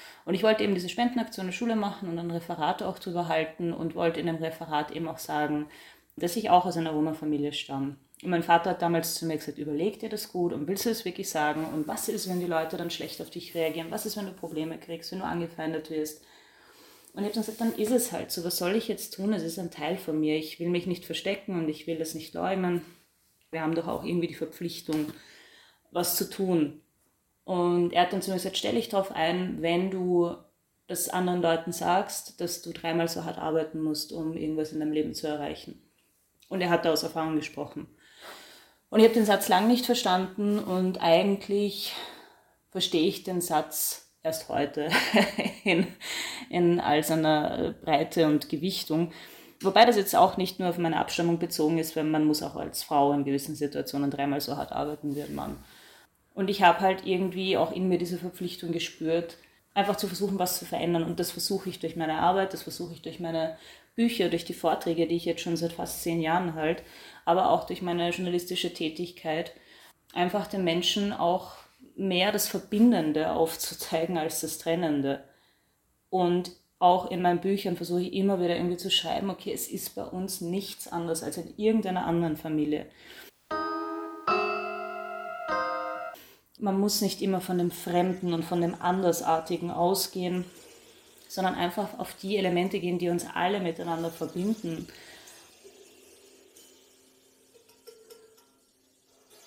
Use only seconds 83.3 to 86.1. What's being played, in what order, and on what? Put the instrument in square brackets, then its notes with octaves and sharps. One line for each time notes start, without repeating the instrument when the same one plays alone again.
[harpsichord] D#4 [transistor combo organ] E4 G#4
[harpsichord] G#3 F#4 [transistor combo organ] E5 F5 [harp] E6
[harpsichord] D#4 C5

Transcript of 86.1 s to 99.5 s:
Man muss nicht immer von dem Fremden und von dem Andersartigen ausgehen, sondern einfach auf die Elemente gehen, die uns alle miteinander verbinden.